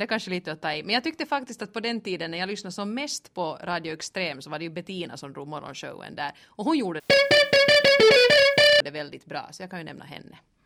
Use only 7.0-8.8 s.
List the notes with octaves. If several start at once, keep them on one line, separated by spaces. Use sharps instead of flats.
C#5
D5
C#5
D5
C#5
A4
C#5
B4
D5
C#5
D5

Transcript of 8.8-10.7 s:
det väldigt bra, så jag kan ju nämna henne.